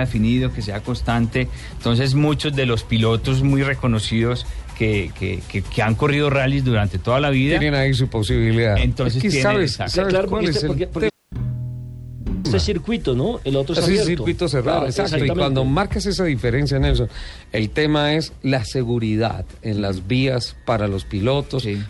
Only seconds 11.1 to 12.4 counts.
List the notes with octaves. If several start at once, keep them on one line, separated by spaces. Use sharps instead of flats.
E1 B2
F#3 D4